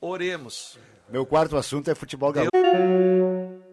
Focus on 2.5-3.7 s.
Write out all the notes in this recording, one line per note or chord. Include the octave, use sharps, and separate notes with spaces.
F#4
F4
F#3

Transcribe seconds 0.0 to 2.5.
Oremos. Meu quarto assunto é futebol gaúcho.